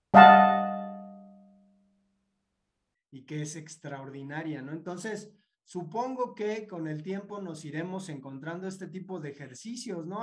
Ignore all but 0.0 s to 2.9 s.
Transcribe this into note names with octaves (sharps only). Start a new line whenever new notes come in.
G3 D#5 F5 F#5 A5